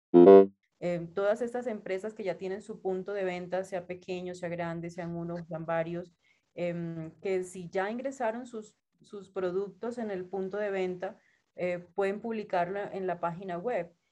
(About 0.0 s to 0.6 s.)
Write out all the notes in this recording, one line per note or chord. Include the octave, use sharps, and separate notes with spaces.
F2
G2